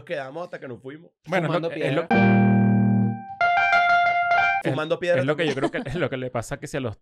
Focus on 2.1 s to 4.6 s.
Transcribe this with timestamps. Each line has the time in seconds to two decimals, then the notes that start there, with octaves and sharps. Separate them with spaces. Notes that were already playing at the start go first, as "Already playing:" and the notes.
2.11 A#2 G3 A#3 G5
3.41 F5
3.57 G5
3.72 F5
3.89 F5
4.06 F5
4.31 F5
4.38 G5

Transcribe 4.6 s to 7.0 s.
es- Fumando piedra. Es lo que yo creo que es lo que le pasa que si a los